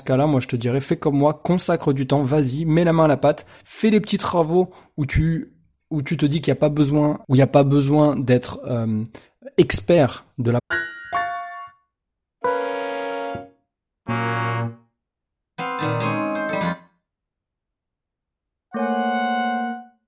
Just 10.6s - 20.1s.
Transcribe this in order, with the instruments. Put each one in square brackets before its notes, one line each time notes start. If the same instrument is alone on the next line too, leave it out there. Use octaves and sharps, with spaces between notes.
[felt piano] F6 F#6 G#6 A#6
F5 C#6 A6
[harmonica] C#4 A#4 F5 [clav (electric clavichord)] B4
[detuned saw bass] A#2 [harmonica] F#3 C#4 [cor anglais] A#3
[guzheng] B3 C4 F5
A#2 D#3 A5
G#3 C4 C#4
C5
G3 A4
F2 F4
[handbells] A3 C#5 G#5 [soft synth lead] A#3 [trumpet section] C5 F#5